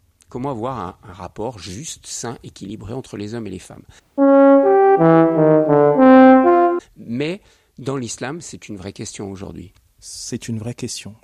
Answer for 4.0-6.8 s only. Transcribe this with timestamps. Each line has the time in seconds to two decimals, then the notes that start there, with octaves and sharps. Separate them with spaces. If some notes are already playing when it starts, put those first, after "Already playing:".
4.19 C#4
4.64 G4
4.99 E3
5.36 D#3
5.67 D3
5.97 C4
6.45 F4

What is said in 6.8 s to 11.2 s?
Mais dans l'islam, c'est une vraie question aujourd'hui. C'est une vraie question.